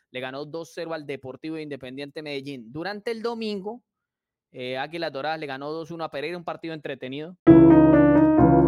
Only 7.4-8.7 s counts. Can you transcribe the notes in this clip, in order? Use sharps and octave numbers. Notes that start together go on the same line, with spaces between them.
C#2 C#3 E3 E4
D#4
D4
D#4
C#2 C#3 E3 F4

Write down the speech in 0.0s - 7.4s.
Le ganó 2-0 al Deportivo Independiente Medellín. Durante el domingo, eh, Águilas Doradas le ganó 2-1 a Pereira, un partido entretenido.